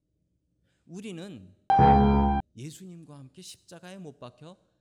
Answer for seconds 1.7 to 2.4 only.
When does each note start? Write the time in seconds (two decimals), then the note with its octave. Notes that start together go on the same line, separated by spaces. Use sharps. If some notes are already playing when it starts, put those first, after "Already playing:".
Already playing: G5
1.78 C#2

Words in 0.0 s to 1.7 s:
우리는